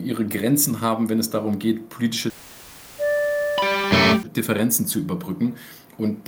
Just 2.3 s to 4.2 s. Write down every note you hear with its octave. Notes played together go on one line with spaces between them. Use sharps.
D5
G4 B5
F#2 A3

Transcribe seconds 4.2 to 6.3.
Differenzen zu überbrücken. Und